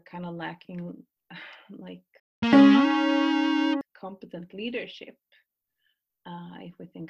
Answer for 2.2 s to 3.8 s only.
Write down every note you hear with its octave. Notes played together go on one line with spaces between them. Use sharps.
A#3
G#3 C#4
D#4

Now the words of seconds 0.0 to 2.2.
kind of lacking like